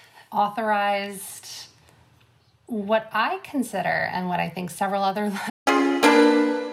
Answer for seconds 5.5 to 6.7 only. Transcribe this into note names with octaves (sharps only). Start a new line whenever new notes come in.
C#4 F4 G#4
A#3 D4 B4 A5